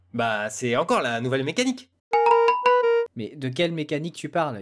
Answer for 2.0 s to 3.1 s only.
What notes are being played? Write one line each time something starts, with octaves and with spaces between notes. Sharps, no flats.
A#4 G#5
A#5
A#4 B5
B5
B4 B5
A#4